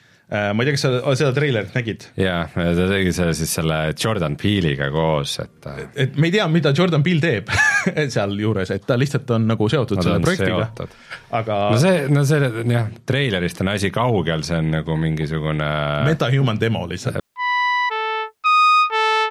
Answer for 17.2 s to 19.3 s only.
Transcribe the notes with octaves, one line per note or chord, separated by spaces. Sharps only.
B5
A4
D#6
A4